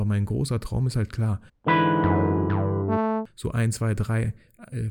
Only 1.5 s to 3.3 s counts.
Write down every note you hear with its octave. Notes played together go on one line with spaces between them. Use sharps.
G#2 D3 E3 B4
F#2
G2
A3